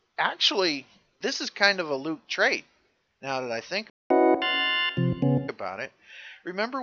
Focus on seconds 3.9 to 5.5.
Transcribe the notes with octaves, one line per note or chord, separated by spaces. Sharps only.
C#4 E4 F#4 B4 D#5 F#5
C6 F6 F#6 A6
C3 F3
C#3 B3 C#4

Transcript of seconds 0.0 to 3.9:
actually this is kind of a luke trait now that i think